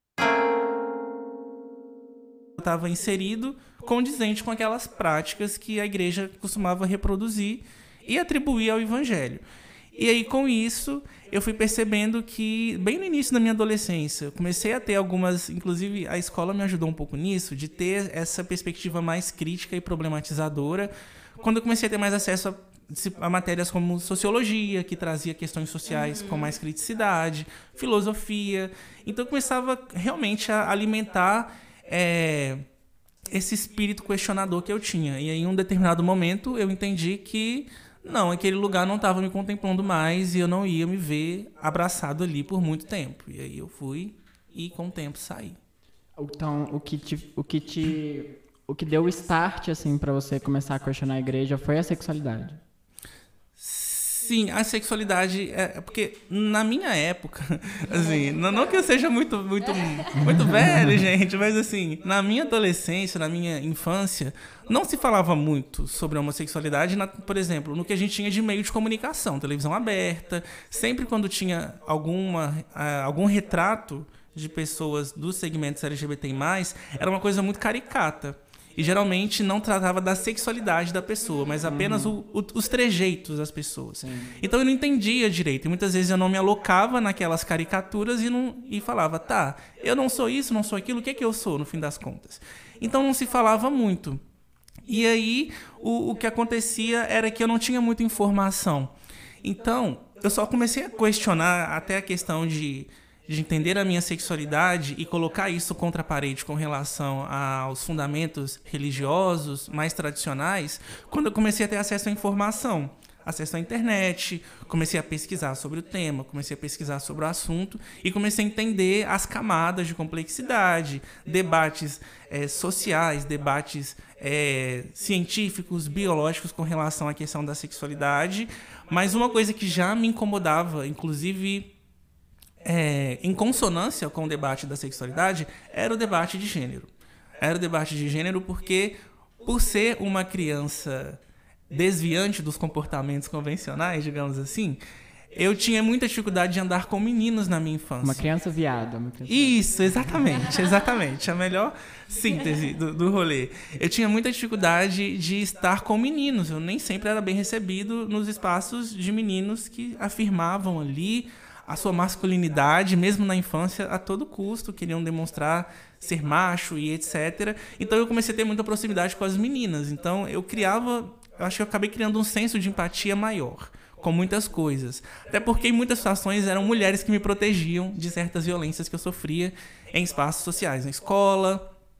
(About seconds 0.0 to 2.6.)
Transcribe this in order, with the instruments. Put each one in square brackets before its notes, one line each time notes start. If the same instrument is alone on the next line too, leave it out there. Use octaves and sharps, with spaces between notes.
[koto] A3 A#3 C4 C#4 G#4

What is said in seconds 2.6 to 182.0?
estava inserido condizente com aquelas práticas que a igreja costumava reproduzir e atribuir ao evangelho. E aí, com isso, eu fui percebendo que, bem no início da minha adolescência, eu comecei a ter algumas. Inclusive, a escola me ajudou um pouco nisso, de ter essa perspectiva mais crítica e problematizadora. Quando eu comecei a ter mais acesso a a matérias como sociologia, que trazia questões sociais com mais criticidade, filosofia. Então eu começava realmente a alimentar é, esse espírito questionador que eu tinha. E aí, em um determinado momento, eu entendi que não, aquele lugar não estava me contemplando mais e eu não ia me ver abraçado ali por muito tempo. E aí eu fui e com o tempo saí. Então, o que te, o que te, o que deu o start assim para você começar a questionar a igreja foi a sexualidade. Sim, a sexualidade é é porque na minha época, assim, não, que eu seja muito muito muito velho, gente, mas assim, na minha adolescência, na minha infância, não se falava muito sobre a homossexualidade, na- por exemplo, no que a gente tinha de meio de comunicação, televisão aberta, sempre quando tinha alguma ah, algum retrato de pessoas dos segmentos LGBTI+, era uma coisa muito caricata. E geralmente não tratava da sexualidade da pessoa, mas apenas o- o- os trejeitos das pessoas. Então eu não entendia direito. E muitas vezes eu não me alocava naquelas caricaturas e, não, e falava, tá, eu não sou isso, não sou aquilo, o que é que eu sou, no fim das contas? Então não se falava muito. E aí o, o que acontecia era que eu não tinha muita informação. Então eu só comecei a questionar até a questão de, de entender a minha sexualidade e colocar isso contra a parede com relação aos fundamentos religiosos mais tradicionais quando eu comecei a ter acesso à informação. Acesso à internet, comecei a pesquisar sobre o tema, comecei a pesquisar sobre o assunto e comecei a entender as camadas de complexidade, debates eh, sociais, debates eh, científicos, biológicos com relação à questão da sexualidade. Mas uma coisa que já me incomodava, inclusive é, em consonância com o debate da sexualidade, era o debate de gênero. Era o debate de gênero porque, por ser uma criança desviante dos comportamentos convencionais, digamos assim, eu tinha muita dificuldade de andar com meninos na minha infância. Uma criança viada. Uma criança... Isso, exatamente, exatamente. A melhor síntese do, do rolê. Eu tinha muita dificuldade de estar com meninos. Eu nem sempre era bem recebido nos espaços de meninos que afirmavam ali a sua masculinidade, mesmo na infância, a todo custo, queriam demonstrar ser macho e etc. Então eu comecei a ter muita proximidade com as meninas. Então eu criava, eu acho que eu acabei criando um senso de empatia maior com muitas coisas. Até porque em muitas situações eram mulheres que me protegiam de certas violências que eu sofria em espaços sociais, na escola,